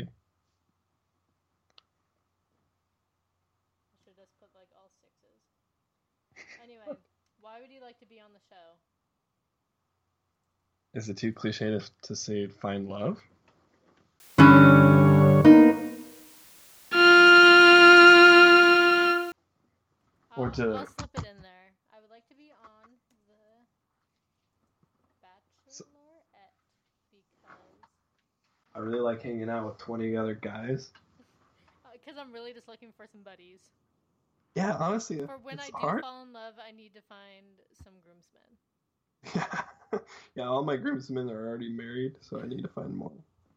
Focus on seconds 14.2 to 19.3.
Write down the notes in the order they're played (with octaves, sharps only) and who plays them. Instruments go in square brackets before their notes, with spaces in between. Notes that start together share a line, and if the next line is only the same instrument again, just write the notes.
[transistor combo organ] G2 D3 C#5 [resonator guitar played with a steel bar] E3 C#4
[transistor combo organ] A#3 B3 [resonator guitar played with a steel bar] D#4
[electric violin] F4 F6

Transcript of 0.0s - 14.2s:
I should just put like all sixes. Anyway, why would you like to be on the show? Is it too cliche to, to say find love?